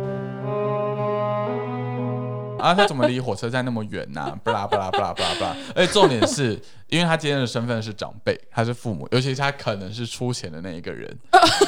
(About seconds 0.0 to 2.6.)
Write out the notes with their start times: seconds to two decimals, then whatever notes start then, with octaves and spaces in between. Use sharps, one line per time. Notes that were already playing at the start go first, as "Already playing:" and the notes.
Already playing: C3 G3
0.45 G#3
0.96 B2 G#3
1.47 B2 B3
1.99 G#3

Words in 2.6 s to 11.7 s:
啊，他怎么离火车站那么远呐、巴拉巴拉巴拉巴拉。而且重点是，因为他今天的身份是长辈，他是父母，尤其是他可能是出钱的那一个人，